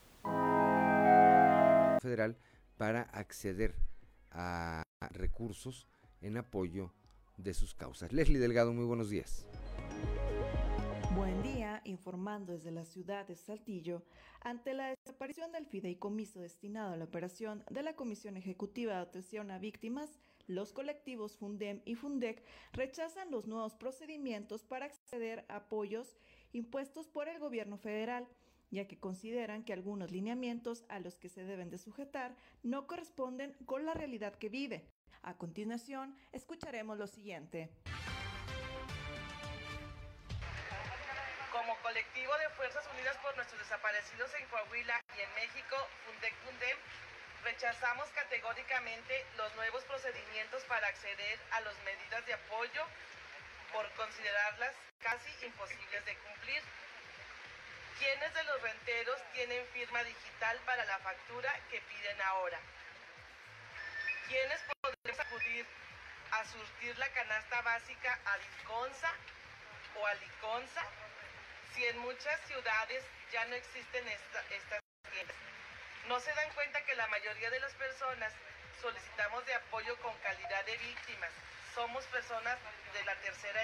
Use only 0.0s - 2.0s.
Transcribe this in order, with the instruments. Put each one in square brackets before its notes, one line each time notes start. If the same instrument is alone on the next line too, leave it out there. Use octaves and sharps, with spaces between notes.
[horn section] G#2 E3 G#3 C4 D#4 [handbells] B5
[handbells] A#5
G#5
G5
F#5
F5
E5
D#5